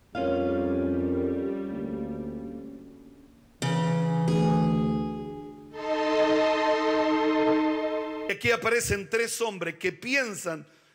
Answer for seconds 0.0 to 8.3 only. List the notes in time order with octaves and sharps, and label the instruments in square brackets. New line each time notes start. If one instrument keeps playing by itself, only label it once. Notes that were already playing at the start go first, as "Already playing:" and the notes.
[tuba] F2 [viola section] G3 [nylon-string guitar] C#4 F4 F5 [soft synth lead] A#4
[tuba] D2 [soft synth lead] A#3
[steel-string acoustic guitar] C#3 [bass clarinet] E3
[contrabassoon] D2 [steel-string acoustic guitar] G#4
[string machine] D#4 A4 D#5 A5 C6